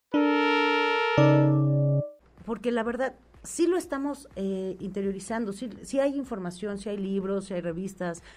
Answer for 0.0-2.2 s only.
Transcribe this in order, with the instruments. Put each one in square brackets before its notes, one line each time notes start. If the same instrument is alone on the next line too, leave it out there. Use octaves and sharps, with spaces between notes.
[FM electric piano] D4 [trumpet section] A4 A#4
[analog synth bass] C#3 [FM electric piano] D#4 D5